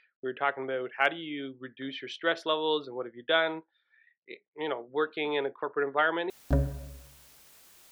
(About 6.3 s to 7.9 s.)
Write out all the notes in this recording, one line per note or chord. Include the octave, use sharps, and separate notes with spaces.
C2 C#3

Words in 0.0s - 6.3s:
we were talking about? How do you reduce your stress levels, and what have you done? You know, working in a corporate environment,